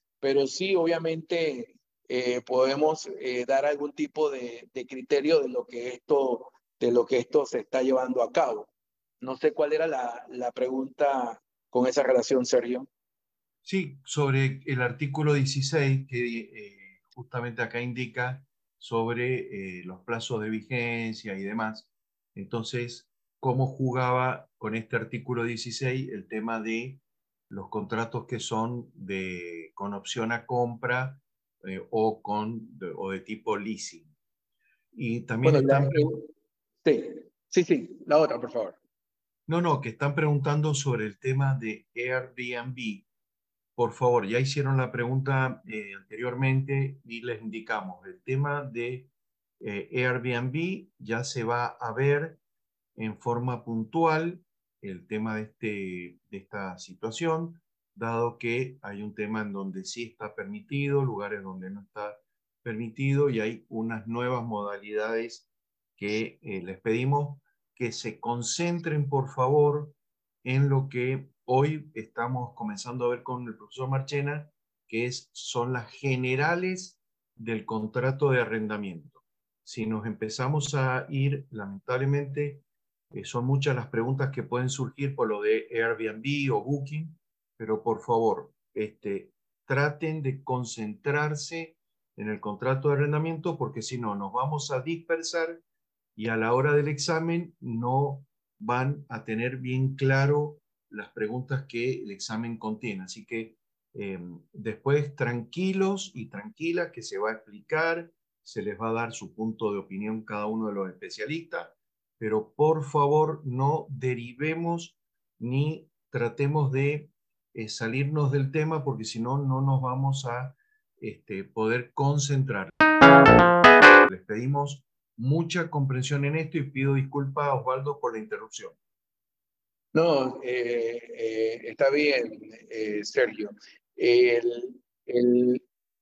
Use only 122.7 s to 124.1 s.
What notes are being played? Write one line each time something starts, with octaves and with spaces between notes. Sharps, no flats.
D#4
C#3 E3 C#4 F5
A#1 A4
F3
B3 G#4 D#5 E5
D4 F#4 G#4 B4 C5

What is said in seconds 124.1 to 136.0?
Les pedimos mucha comprensión en esto y pido disculpas Osvaldo por la interrupción. No, eh, eh, está bien, Sergio. El, el,